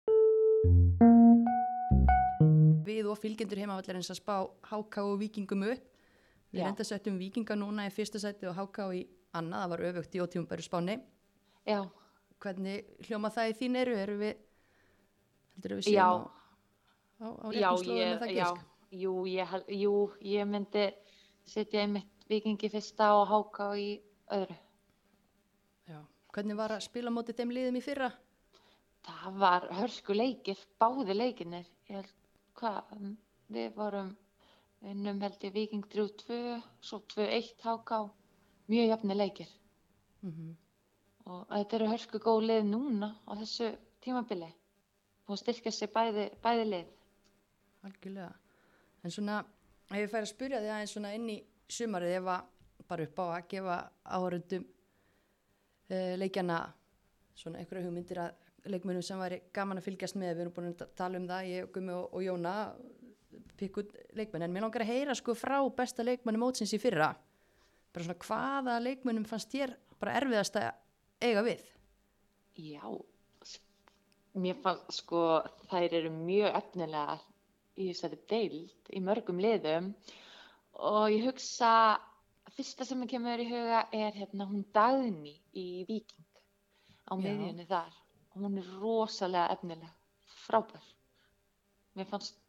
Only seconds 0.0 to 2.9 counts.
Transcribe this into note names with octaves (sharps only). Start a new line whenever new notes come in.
A4
F2
A#3
F#5
C2
F#5
D#3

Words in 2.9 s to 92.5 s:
við og fylgjendur heimavallarins að spá HK og vikingum upp. Við Já. enda settum vikinga núna í fyrsta sæti og HK í annað, það var öfugt í ótífumbæru spáni. Já, hvernig hljóma það í þín eru eru við heldur við séum á, á, á með það gisk jú, jú, ég myndi setja einmitt vikingi fyrsta og háka í öðru. Hvernig var að spila mótið þeim liðum í fyrra Það var hörsku leikir, báði leikinir. Held, hvað, við vorum unnum held ég Viking 3-2, svo 2-1 HK, mjög jafni leikir. mm Og þetta eru hörsku góð lið núna á þessu tímabili. Og styrkja sig bæði, bæði lið. algjörlega en svona, ef ég fær að spyrja þig aðeins svona inn í sumarið ef að bara upp á að gefa áhörundum uh, leikjana svona einhverja hugmyndir að leikmönum sem væri gaman að fylgjast með. Við erum búin að tala um það, ég, Gummi og, og Jóna pikk út leikmenn, en mér langar að heyra sko frá besta leikmanni mótsins í fyrra. Bara svona hvaða leikmönnum fannst þér bara erfiðast að eiga við? Já, mér fann sko þær eru mjög efnilega í þessari deild í mörgum liðum. Og ég hugsa fyrsta sem ég kemur í huga er hérna hún Dagný í Viking á miðjunni þar. Hún er rosalega efnileg frábær. Mér fannst